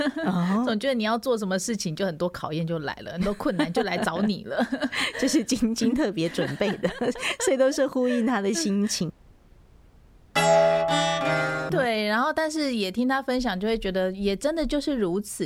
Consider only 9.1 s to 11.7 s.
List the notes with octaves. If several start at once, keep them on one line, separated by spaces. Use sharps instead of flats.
E2 G#4 E5
E3 D4
C3 D#3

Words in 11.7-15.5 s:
对，然后但是也听他分享，就会觉得也真的就是如此。